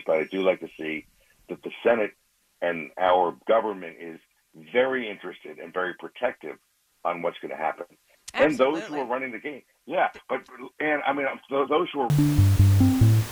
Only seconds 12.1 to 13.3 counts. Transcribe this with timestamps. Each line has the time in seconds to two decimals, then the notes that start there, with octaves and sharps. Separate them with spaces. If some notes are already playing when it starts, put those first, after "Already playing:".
Already playing: D3
12.18 D4
12.38 G2
12.59 G2
12.80 C4
13.01 A2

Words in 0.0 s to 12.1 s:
But I do like to see that the Senate and our government is very interested and very protective on what's going to happen. Absolutely. And those who are running the game, Yeah, but and I mean those who are